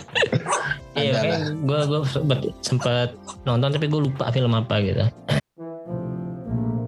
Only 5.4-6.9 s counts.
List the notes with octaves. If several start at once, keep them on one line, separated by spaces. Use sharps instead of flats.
E3
D2 A2 C3 F3
A#1 C3 A3 A#3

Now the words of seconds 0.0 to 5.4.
Iya, kayak gue gue sempet nonton tapi gue lupa film apa gitu.